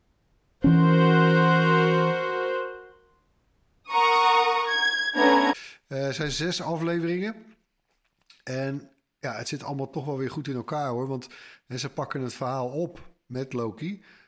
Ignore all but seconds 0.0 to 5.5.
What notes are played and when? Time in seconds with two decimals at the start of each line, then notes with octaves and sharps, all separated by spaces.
0.64 E3 C#4 F#4 A#4 C5
3.90 A#4 F#5 A#5 C#6 D#6
4.68 G#6
5.16 A3 B3 C#4 D4 A#5 G#6